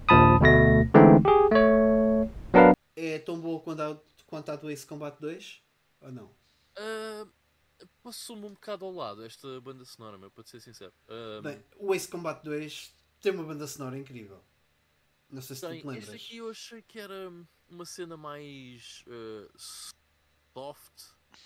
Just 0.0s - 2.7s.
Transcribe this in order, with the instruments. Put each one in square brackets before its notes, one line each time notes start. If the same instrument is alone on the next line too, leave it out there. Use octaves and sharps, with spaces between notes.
[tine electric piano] A#1 D#2 F3 A5 B5 D#6
D2 B2 A3 A#6
D3 E3 G#3 A3 C4 D#4
G4 G#4
A3 C#5
F#3 B3 D4 A#4 B4 F5